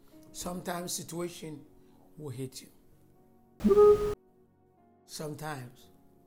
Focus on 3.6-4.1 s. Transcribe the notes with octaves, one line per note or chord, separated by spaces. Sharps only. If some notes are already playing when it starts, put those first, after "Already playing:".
G#3
G4
G#4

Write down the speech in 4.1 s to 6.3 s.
Sometimes